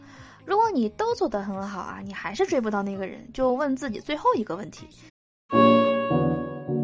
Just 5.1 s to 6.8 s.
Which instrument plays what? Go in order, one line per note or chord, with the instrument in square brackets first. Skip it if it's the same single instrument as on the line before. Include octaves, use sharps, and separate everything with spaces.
[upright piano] A#1 A#2 G3 [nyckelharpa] C#5
[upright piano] E2 D3 F#3 B3
D3 F#3 A#3